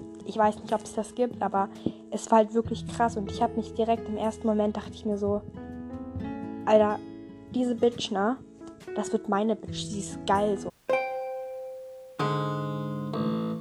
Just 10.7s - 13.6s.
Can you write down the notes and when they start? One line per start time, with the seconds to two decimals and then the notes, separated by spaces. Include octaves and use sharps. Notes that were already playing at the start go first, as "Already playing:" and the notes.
10.90 C5 G5
12.20 G#2 D3 G#3
13.14 A1